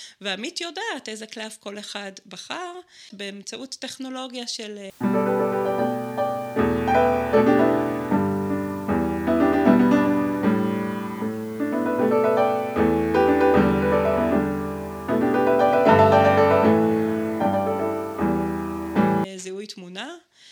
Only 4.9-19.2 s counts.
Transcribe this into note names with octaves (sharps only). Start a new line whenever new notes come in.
B2 G3
A4 D5
G4 B4
A4 D5
G4 B4
D5 G5
B2 A3 D5 G5
D5 G5
E2 B2 A3
G5
B4 E5
B2 A3 A4 D5
D4 G4
B3 E4
G2 D3 G3
D4
E2 E3 G3
B3 E4
D4 G4
D4 G4
B2 G3 B3 E4
B3
D4
D4
A2 G3
A2 A3
D4
B3 E4
B4 E5
B2 A3 G4 B4
A4 D5
B4 E5
D5 G5
E2 E3 A3
G4 B4
D4
G4 B4
E2 D3 G3
B4
A4 D5
B4 E5
B3 E4
E2 D3 G3 D4 G4
B2 A3 B3 E4
D4 G4
G4 B4
B4 E5
D5 G5
B4 E5
G2 D3 A3 B4 E5
E5 A5
D5 G5
D5 G5
A4 D5
B4 E5
A2 E3 A3
G2 G3 D5 G5
D5 G5
A4 D5
E4 A4
E2 E3 G3
A2 E3 G3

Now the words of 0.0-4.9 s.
ועמית יודעת איזה קלף כל אחד בחר, באמצעות טכנולוגיה של